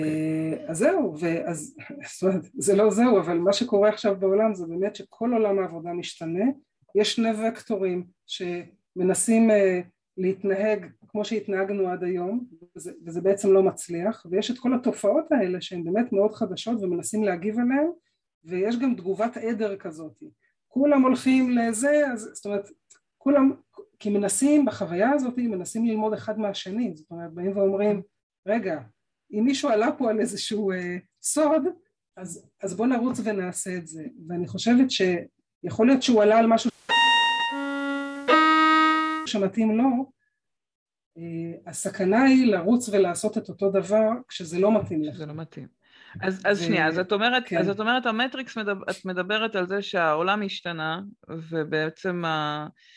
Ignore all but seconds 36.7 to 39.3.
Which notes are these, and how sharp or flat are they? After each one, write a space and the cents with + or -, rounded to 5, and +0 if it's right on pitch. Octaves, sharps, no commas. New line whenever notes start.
A#5 +0
C#4 +15
D#4 +20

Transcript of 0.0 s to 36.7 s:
אה, אז זהו, ואז, זאת אומרת, זה לא זהו, אבל מה שקורה עכשיו בעולם זה באמת שכל עולם העבודה משתנה, יש שני וקטורים שמנסים uh, להתנהג כמו שהתנהגנו עד היום, וזה, וזה בעצם לא מצליח, ויש את כל התופעות האלה שהן באמת מאוד חדשות ומנסים להגיב עליהן, ויש גם תגובת עדר כזאת, כולם הולכים לזה, אז, זאת אומרת, כולם, כי מנסים בחוויה הזאת, מנסים ללמוד אחד מהשני, זאת אומרת, באים ואומרים, רגע, אם מישהו עלה פה על איזשהו אה, סוד, אז, אז בוא נרוץ ונעשה את זה, ואני חושבת שיכול להיות שהוא עלה על משהו